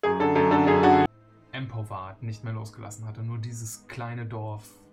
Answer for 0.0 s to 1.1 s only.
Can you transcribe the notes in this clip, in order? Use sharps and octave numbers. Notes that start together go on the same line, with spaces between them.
F#2 G#4
D3 A4
F#2 A4
D3 A4
F#2 G#4
D3 F#4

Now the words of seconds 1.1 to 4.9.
Empo wart, nicht mehr losgelassen hatte. Nur dieses kleine Dorf